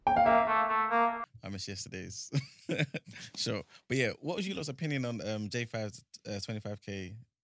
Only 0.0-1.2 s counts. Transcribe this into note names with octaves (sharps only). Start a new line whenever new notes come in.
G5
F5
A#3 E5
A3
A3
A#3